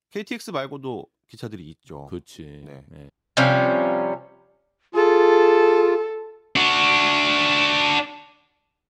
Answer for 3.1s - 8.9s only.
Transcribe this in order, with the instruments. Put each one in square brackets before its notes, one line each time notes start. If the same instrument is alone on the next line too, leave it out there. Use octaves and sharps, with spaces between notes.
[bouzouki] C3 F3 G3 C#4
[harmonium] F4 [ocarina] G#4 [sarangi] A4
[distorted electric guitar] D4 F#4